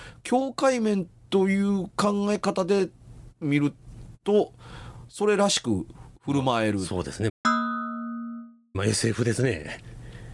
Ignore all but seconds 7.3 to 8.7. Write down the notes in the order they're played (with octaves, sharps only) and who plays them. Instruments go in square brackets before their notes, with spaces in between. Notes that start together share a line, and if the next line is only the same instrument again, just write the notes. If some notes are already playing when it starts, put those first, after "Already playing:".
[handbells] A#3 D#6 E6 F#6